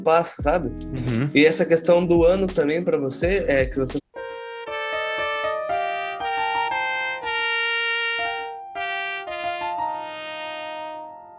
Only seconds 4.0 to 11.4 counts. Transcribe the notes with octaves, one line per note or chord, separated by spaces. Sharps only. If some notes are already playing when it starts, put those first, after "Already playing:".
A#4 C5
A4 D5
D#5
D5
D#5
G4 F5
A#4 G5
A5
A#5
C5 A5
A#4 A5
F5
G5
G4 F5
F4 D#5
F5
A5
D#4 A#5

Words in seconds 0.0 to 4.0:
passa, sabe? Uhum. E essa questão do ano também para você, é que você